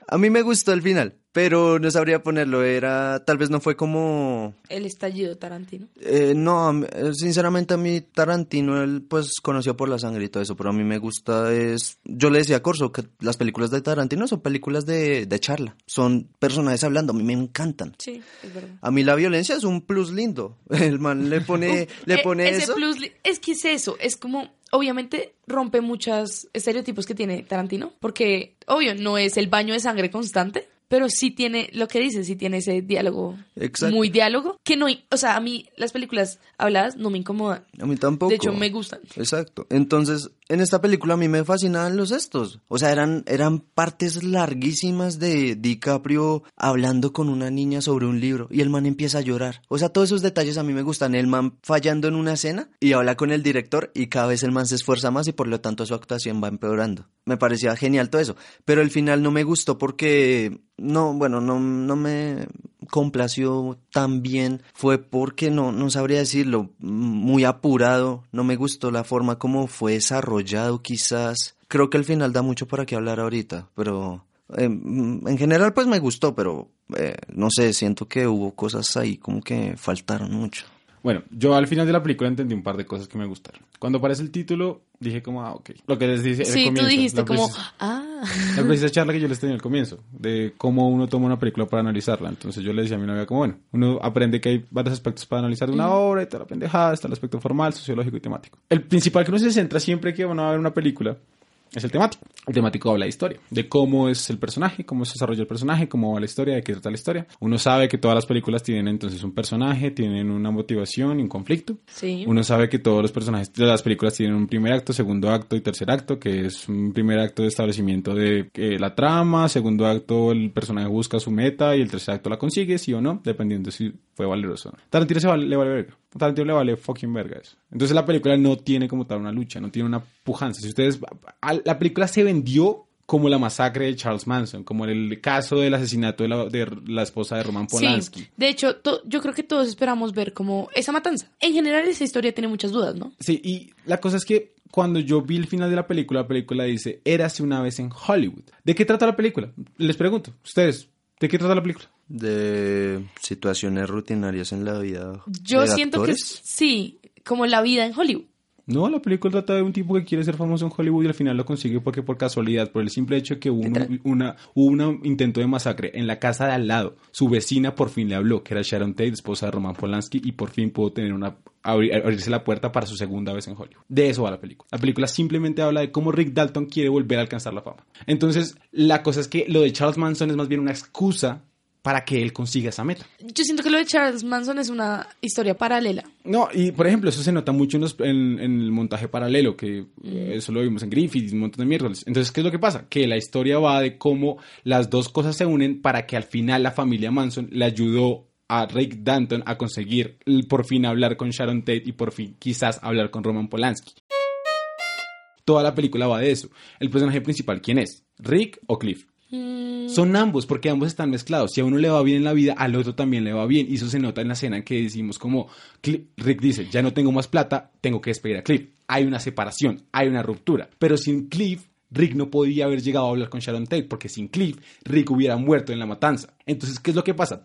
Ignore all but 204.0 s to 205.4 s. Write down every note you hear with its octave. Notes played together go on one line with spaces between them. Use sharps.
C#5
D#5
F5